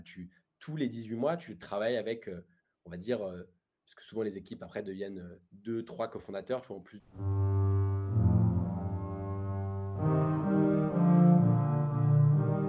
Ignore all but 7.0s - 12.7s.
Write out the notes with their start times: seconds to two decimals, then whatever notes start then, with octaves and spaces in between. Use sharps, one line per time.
7.14 G2
8.08 F2 A2
8.56 G2
9.99 C3 D#3
10.46 D#3 G3
10.94 D3 F3
11.41 A#2 D3
11.89 A#2 D3
12.36 D#3 G3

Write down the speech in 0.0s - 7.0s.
Tu, tous les 18 mois, tu travailles avec, euh, on va dire, euh, parce que souvent les équipes après deviennent euh, deux, trois cofondateurs, tu vois, en plus